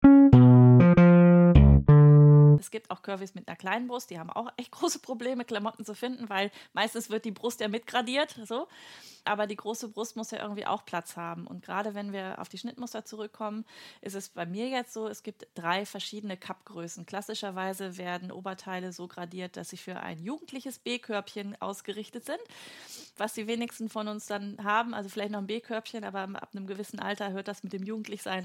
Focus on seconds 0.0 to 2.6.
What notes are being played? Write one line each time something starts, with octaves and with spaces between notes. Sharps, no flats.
C#4
B2
F3
F3
C#2
D3